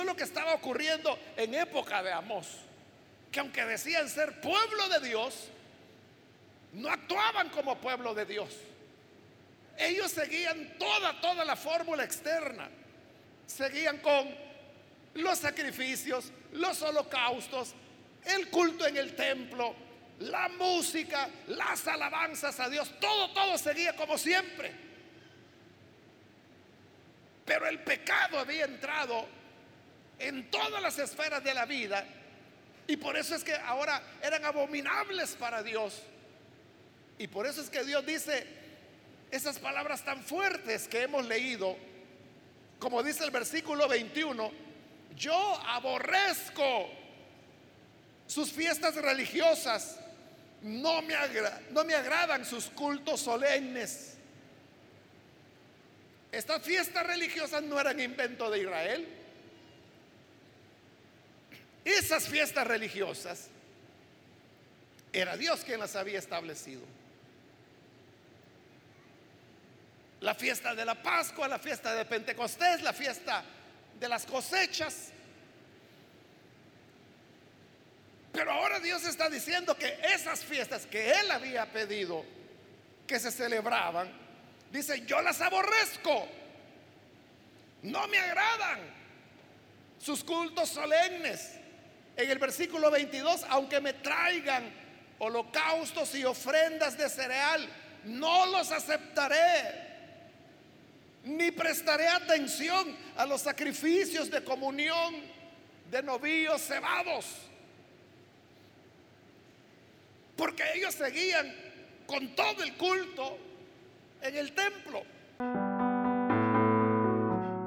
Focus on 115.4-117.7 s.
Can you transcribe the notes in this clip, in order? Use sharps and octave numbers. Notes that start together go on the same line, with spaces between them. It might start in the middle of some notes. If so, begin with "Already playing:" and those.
Already playing: B3
G3
B3
B3
A2
A2
B3
F#4
F#3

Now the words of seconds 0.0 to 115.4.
es lo que estaba ocurriendo en época de Amós, que aunque decían ser pueblo de Dios, no actuaban como pueblo de Dios. Ellos seguían toda, toda la fórmula externa. Seguían con los sacrificios, los holocaustos, el culto en el templo, la música, las alabanzas a Dios, todo, todo seguía como siempre. Pero el pecado había entrado en todas las esferas de la vida y por eso es que ahora eran abominables para Dios. Y por eso es que Dios dice esas palabras tan fuertes que hemos leído, como dice el versículo 21, yo aborrezco sus fiestas religiosas, no me, no me agradan sus cultos solemnes. Estas fiestas religiosas no eran invento de Israel. Esas fiestas religiosas era Dios quien las había establecido. La fiesta de la Pascua, la fiesta de Pentecostés, la fiesta de las cosechas. Pero ahora Dios está diciendo que esas fiestas que Él había pedido que se celebraban, dice, yo las aborrezco, no me agradan sus cultos solemnes. En el versículo 22, aunque me traigan holocaustos y ofrendas de cereal, no los aceptaré ni prestaré atención a los sacrificios de comunión de novíos cebados. Porque ellos seguían con todo el culto en el templo,